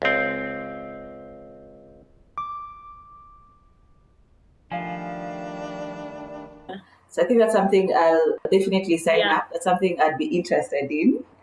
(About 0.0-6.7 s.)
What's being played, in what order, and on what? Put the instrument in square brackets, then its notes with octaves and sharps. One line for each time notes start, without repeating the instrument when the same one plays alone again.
[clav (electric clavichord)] C#2 C4
[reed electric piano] D6
[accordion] D#3 G3 A3 [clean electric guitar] F3 [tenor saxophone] D4 [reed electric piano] F5 G#5